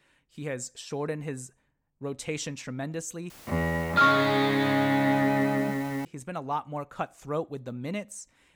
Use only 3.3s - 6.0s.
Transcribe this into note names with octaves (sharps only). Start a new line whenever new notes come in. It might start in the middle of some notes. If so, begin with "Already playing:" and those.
E2
C#3 G#3 D#4 C#6 F6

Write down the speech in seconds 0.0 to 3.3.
He has shortened his rotation tremendously.